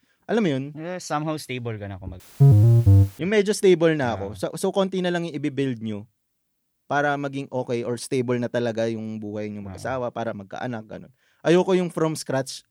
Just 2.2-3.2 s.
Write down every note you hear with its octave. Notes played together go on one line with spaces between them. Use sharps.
C#3
G#2
A#2
G2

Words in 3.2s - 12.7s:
yung medyo stable na ako. Ah. So, so konti na lang yung i-build nyo para maging okay or stable na talaga yung buhay nyo mag-asawa, para magkaanak, ganun. Ayoko yung from scratch.